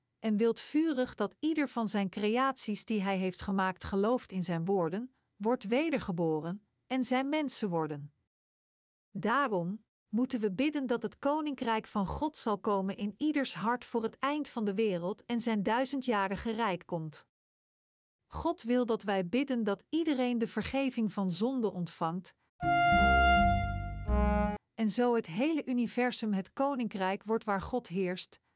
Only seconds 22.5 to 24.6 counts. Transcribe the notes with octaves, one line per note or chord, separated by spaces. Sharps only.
C#3 E4 F5
C2 G3
G1
B1 G#3